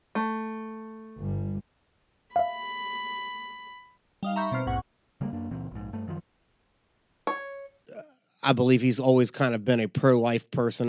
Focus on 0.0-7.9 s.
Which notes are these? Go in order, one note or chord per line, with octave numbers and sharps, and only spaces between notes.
A3
G1 G3
E5 F5 B5
G3 D#4 F5
E5 A#5 B5 C#6 G6
B2 C4 C5 F6
A#1 E2 G#2 F#5 C#6
C#3 G3 G#3 A#3
F#2 A#3 D4
C#2 A#2 E3 C4
A#1 G#2
G2 A3
F#2 D#3 F3
C#5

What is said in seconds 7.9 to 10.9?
I believe he's always kind of been a pro life person.